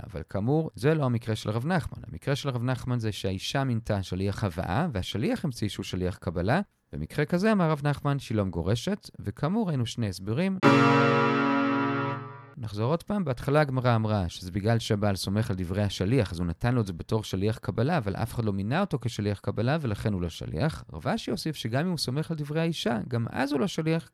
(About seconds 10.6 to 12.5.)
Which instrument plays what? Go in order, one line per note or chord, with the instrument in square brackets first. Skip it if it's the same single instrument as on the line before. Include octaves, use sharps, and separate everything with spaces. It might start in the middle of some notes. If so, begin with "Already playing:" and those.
[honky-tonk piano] A#2 C#3 A#3